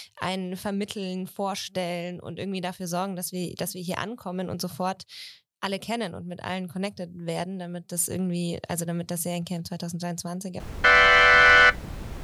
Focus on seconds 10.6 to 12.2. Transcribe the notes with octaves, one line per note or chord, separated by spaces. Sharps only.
B4 D5 E5 F#5 G5 C6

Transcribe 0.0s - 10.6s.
einen vermitteln, vorstellen und irgendwie dafür sorgen, dass wir, dass wir hier ankommen und sofort alle kennen und mit allen connected werden, damit das irgendwie, also damit das Seriencamp 2023